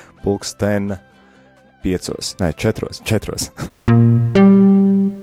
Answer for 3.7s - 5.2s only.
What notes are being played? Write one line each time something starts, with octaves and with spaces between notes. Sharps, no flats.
A#2
G3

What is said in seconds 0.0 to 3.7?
pulksten piecos, ne, četros, četros.